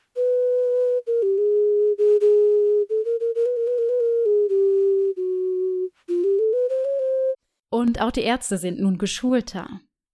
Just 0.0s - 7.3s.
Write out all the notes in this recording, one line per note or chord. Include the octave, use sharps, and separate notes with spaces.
B4
A#4
G4
G#4
G#4
G#4
A4
A#4
A#4
A#4
B4
A#4
B4
A#4
B4
A#4
G#4
G4
F#4
F4
G4
A4
B4
C5
C#5
C5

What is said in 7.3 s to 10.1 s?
Und auch die Ärzte sind nun geschulter.